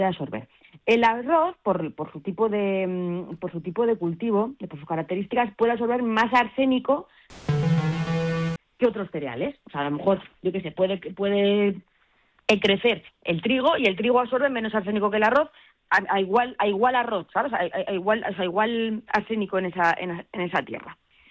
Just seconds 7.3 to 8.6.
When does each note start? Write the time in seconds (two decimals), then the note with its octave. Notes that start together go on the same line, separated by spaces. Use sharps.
7.49 D3
7.63 E3
7.78 D#3
7.92 E3
8.07 E3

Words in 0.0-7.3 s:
absorber. El arroz, por, por su tipo de por su tipo de cultivo, por sus características, puede absorber más arsénico